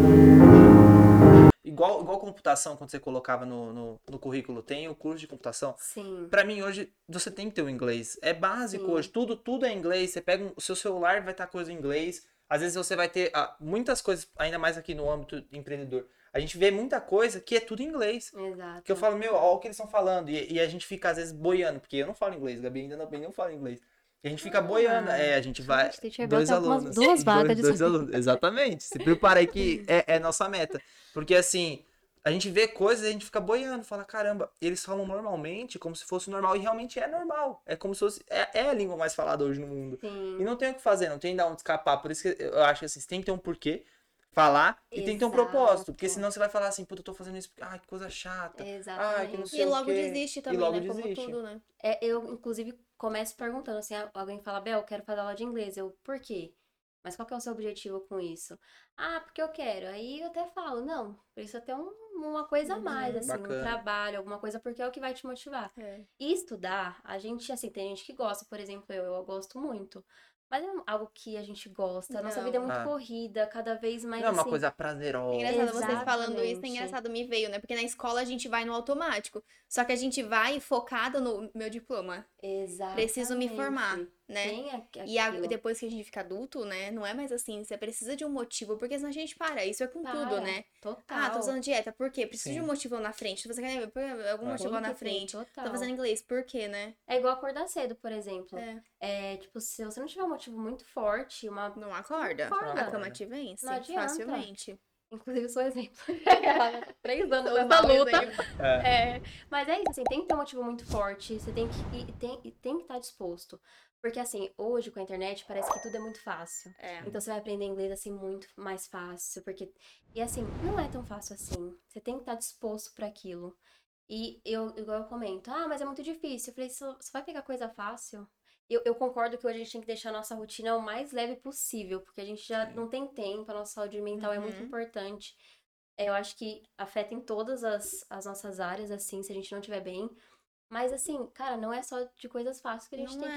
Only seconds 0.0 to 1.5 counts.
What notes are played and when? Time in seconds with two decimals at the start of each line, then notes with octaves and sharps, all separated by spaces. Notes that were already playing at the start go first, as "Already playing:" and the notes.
Already playing: F2 D#3 G#3
0.40 A#1 G#2 F3
1.21 F2 C3 D#3 G3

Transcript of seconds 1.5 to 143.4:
Igual, igual computação, quando você colocava no, no, no currículo, tem o curso de computação. Sim. Pra mim, hoje, você tem que ter o inglês. É básico Sim. hoje. Tudo, tudo é inglês. Você pega um- o seu celular, vai estar coisa em inglês. Às vezes você vai ter ah, muitas coisas, ainda mais aqui no âmbito empreendedor. A gente vê muita coisa que é tudo em inglês. Exato. Que eu falo, meu, ó o que eles estão falando. E, e a gente fica, às vezes, boiando, porque eu não falo inglês, Gabi ainda não, não fala inglês. A gente fica boiando. É, a gente vai. gente, Teacher Dois tá alunos. duas vagas dois, de dois alunos. Exatamente. Se prepara aí que é, é nossa meta. Porque assim, a gente vê coisas e a gente fica boiando, fala, caramba, eles falam normalmente, como se fosse normal, e realmente é normal. É como se fosse. É, é a língua mais falada hoje no mundo. Sim. E não tem o que fazer, não tem de onde escapar. Por isso que eu acho que assim, você tem que ter um porquê, falar, e tem que ter um propósito. Porque senão você vai falar assim, puta, eu tô fazendo isso. Ai, que coisa chata. Ai, que não Exatamente. sei E o logo desiste também, e logo né? Como desiste. tudo, né? É, eu, inclusive, começo perguntando assim, alguém fala, Bel, eu quero fazer aula de inglês. Eu, por quê? Mas qual que é o seu objetivo com isso? Ah, porque eu quero. Aí eu até falo, não, precisa ter um- uma coisa a mais, assim, Bacana. um trabalho, alguma coisa, porque é o que vai te motivar. É. E estudar, a gente, assim, tem gente que gosta, por exemplo, eu, eu gosto muito. Mas é algo que a gente gosta. A nossa vida é muito Ah. corrida, cada vez mais Não é uma assim. coisa prazerosa. engraçado vocês Exatamente. falando isso, é engraçado, me veio, né? Porque na escola a gente vai no automático. Só que a gente vai focado no meu diploma. Exatamente. Preciso me formar, né? Tem aqu- E a- aquilo. depois que a gente fica adulto, né? Não é mais assim. Você precisa de um motivo, porque senão a gente para. Isso é com tudo, Para. né? Total. Ah, tô fazendo dieta. Por quê? Preciso Sim. de um motivo lá na frente. Você quer por- algum É. motivo lá na frente. Total. Tô fazendo inglês. Por quê, né? É igual acordar cedo, por exemplo. É. É, tipo, se você não tiver um motivo muito forte, uma. Não acorda. Acorda. A cama te vence Não adianta. facilmente. Inclusive, eu sou exemplo. Três anos nessa mau luta. exemplo. É, mas é isso, assim, tem que ter um motivo muito forte, você tem que e tem, e tem que estar disposto. Porque, assim, hoje com a internet parece que tudo é muito fácil. É. Então você vai aprender inglês, assim, muito mais fácil, porque... E, assim, não é tão fácil assim. Você tem que estar disposto para aquilo. E eu, igual eu comento, ah, mas é muito difícil. Eu falei, só vai pegar coisa fácil? Eu, eu concordo que hoje a gente tem que deixar a nossa rotina o mais leve possível, porque a gente já não tem tempo, a nossa saúde mental é muito Uhum. importante. É, Eu acho que afeta em todas as, as nossas áreas, assim, se a gente não estiver bem. Mas, assim, cara, não é só de coisas fáceis que a gente Não tem é.